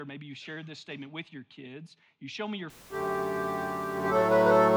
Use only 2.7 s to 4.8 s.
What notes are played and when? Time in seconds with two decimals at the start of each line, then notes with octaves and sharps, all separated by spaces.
2.91 F#2 D3 A3 G4
4.02 G4
4.10 A2 F#3 A3 A4
4.31 B4
4.45 B4
4.50 A4